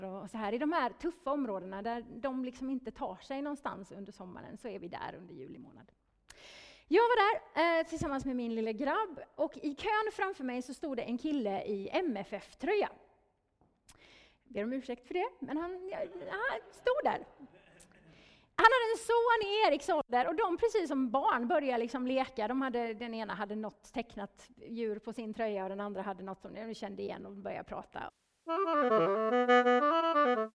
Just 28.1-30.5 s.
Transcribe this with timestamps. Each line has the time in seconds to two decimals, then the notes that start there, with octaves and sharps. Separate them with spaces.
28.48 E4
28.57 G4
28.65 E4
28.74 D4
28.83 B3
28.90 A3
28.99 E3
29.07 G3
29.15 A3
29.31 B3
29.48 B3
29.65 B3
29.81 D4
29.91 E4
30.02 E4
30.14 D4
30.25 B3
30.36 A3